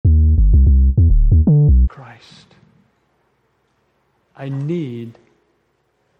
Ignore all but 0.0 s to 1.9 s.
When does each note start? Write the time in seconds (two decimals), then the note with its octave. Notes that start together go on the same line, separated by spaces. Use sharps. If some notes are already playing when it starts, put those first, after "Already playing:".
0.05 D#2
0.38 G1
0.54 C2
0.67 C2
0.98 E2
1.10 D1
1.32 D#2
1.47 D3
1.69 B1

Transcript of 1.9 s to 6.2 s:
Christ. I need